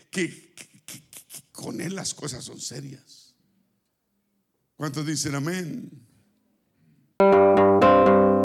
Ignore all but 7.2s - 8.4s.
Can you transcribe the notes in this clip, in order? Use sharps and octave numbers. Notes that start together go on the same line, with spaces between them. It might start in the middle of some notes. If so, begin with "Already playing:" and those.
Already playing: G3
G2
G2
G2 C4
G2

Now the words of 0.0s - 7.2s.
que, con Él las cosas son serias. ¿Cuántos dicen amén?